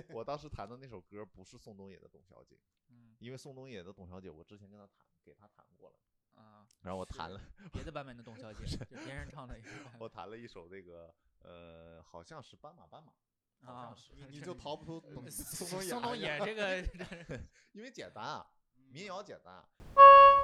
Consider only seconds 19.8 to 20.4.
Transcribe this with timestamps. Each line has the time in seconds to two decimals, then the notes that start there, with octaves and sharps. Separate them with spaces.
19.98 C#5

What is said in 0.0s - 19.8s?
我当时弹的那首歌不是宋冬野的《董小姐》，嗯因为宋冬野的《董小姐》我之前跟他弹，给他弹过了，啊，然后我弹了。别的版本的董小姐，就别人唱的一个我弹了一首那个呃，好像是斑马斑马，好像，是， 你就逃不出董宋冬野。宋冬野这个因为简单啊，嗯民谣简单啊。